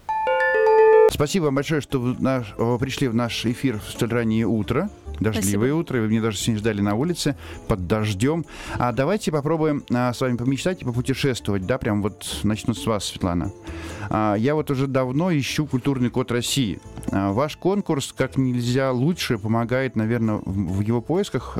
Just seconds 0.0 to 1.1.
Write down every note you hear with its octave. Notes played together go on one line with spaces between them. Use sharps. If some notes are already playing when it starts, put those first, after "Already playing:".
A5
C5
A6
A4
A5
A4
B4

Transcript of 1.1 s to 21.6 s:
Спасибо вам большое, что вы наш, пришли в наш эфир в столь раннее утро. Дождливое Спасибо. утро, вы мне даже сегодня ждали на улице под дождем. А давайте попробуем а, с вами помечтать и попутешествовать, да, прям вот начну с вас, Светлана. А, я вот уже давно ищу культурный код России. А, ваш конкурс как нельзя лучше помогает, наверное, в, в его поисках.